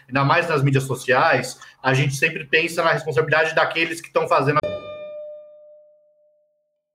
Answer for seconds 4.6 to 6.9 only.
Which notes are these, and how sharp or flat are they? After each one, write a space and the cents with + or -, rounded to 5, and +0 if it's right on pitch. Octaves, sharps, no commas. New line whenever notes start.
D5 +40